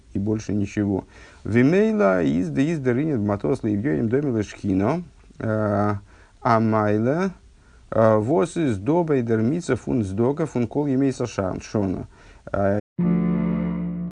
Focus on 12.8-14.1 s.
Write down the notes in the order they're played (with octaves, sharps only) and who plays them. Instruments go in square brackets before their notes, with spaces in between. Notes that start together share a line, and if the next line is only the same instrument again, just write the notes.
[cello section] D2 [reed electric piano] F3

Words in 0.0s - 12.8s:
и больше ничего. Вимейла из Издерини Матона Слоевьёним Домила Шхино, э, Амайла, э, Вос из Доба и Дермица фун Сдока фун Кол Емейса Шона. А